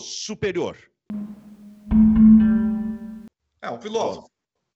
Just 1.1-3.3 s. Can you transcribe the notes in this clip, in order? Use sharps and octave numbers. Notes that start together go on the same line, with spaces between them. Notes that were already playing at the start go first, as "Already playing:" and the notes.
Already playing: G#3
A3
A3
G3